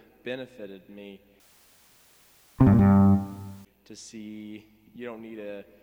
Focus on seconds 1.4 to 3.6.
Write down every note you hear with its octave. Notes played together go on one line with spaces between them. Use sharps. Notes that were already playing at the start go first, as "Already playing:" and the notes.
C3
G2
A#2
G2